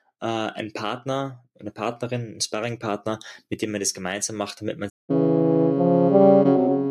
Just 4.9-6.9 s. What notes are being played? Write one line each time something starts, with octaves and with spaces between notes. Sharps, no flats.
C#3 E3
F3
G3
C#3 F#3
C3
C#3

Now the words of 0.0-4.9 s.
äh, ein Partner, eine Partnerin, ein Sparringpartner, mit dem man das gemeinsam macht, damit man